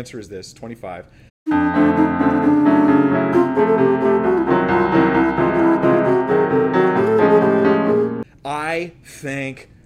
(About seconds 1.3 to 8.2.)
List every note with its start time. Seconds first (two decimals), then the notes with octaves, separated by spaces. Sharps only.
1.47 D#4
1.51 F2 D4
1.74 D3 F3 A3 C4 D4
1.97 F2 D#4
2.19 D3 F3 A3 C4 C#4
2.31 D4
2.42 C#3 D4
2.65 F#3 A3 C#4 E4
2.88 C#3
3.11 F#3 A3 C#4 E4
3.33 C3 F4
3.56 F3 A3 G#4
3.67 A4
3.78 C3 G4
4.01 F3 A3 G4
4.24 C2 F#4
4.38 E4
4.46 C3 D#3 F#3 F4
4.68 C2 F4
4.92 C3 D#3 F#3 E4
5.14 C2 E4
5.37 C3 E3 G#3 F4
5.54 F4
5.59 C2 E4
5.83 C3 E3 G#3 F4
6.05 C3 F#4
6.28 D#3 F#3 G#4
6.50 C3 A4
6.73 D#3 F#3 F#4
6.95 A2 G4
7.07 A4
7.18 F3 G#3 C#4 G#4
7.30 G#4
7.41 A2 G4
7.64 F3 G#3 C#4
7.87 A#2 G#4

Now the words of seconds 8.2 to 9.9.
I thank